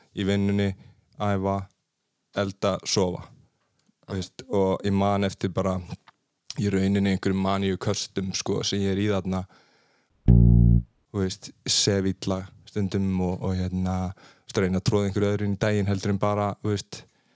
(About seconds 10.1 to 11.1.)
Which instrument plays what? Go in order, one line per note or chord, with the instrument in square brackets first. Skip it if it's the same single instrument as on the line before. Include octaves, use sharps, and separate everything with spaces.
[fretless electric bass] A#1